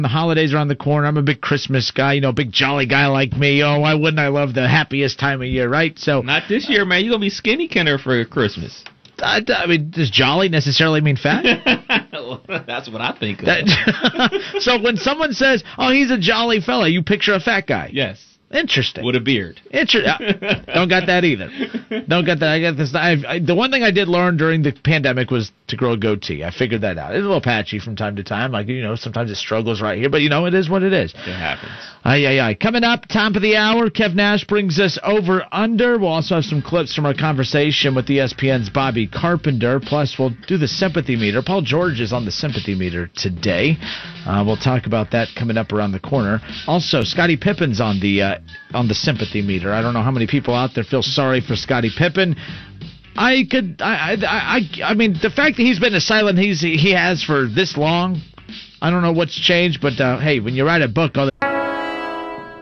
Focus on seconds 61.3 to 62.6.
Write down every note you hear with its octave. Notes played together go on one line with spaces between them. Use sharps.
G#2 C#4 E4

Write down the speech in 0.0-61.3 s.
The holidays around the corner. I'm a big Christmas guy. You know, big jolly guy like me. Oh, why wouldn't I love the happiest time of year, right? So Not this year, man. You're gonna be skinny Kinner for Christmas. I, I mean, does jolly necessarily mean fat? That's what I think of. That- so when someone says, "Oh, he's a jolly fella," you picture a fat guy. yes, Interesting. with a beard. Inter- uh, don't got that either. Don't got that. I got this. I, I, the one thing I did learn during the pandemic was to grow a goatee. I figured that out. It's a little patchy from time to time. Like you know, sometimes it struggles right here, but you know, it is what it is. It happens. Aye, aye, aye. Coming up, top of the hour, Kev Nash brings us over under. We'll also have some clips from our conversation with ESPN's Bobby Carpenter. Plus, we'll do the sympathy meter. Paul George is on the sympathy meter today. Uh, we'll talk about that coming up around the corner. Also, Scottie Pippen's on the uh, on the sympathy meter. I don't know how many people out there feel sorry for Scottie Pippen. I could, I, I, I, I mean, the fact that he's been as silent he's he has for this long, I don't know what's changed, but uh, hey, when you write a book, all of